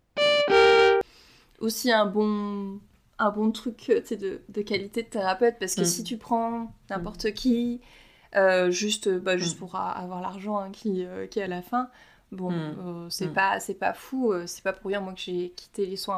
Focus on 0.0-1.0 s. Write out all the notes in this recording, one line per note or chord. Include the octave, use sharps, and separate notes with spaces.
D5
G4 A#4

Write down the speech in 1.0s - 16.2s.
aussi un bon un bon truc euh, de, de qualité de thérapeute parce que si tu prends n'importe qui euh, juste bah, juste pour avoir l'argent hein, qui qui est à la fin bon c'est pas c'est pas fou c'est pas pour rien moi que j'ai quitté les soins